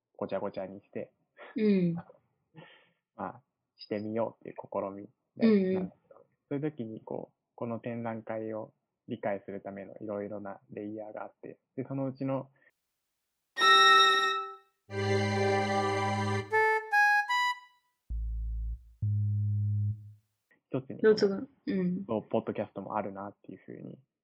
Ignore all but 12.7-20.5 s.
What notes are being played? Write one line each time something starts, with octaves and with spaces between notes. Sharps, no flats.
G4 E6 A#6
G#2 G4 D5 G5 B5 C7
A4
G#5
B5
A1
G#2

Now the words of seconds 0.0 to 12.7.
ごちゃごちゃにして、うん。まあ、してみようっていう試みで、うんそういう時に、こう、この展覧会を理解するためのいろいろなレイヤーがあって、で、そのうちの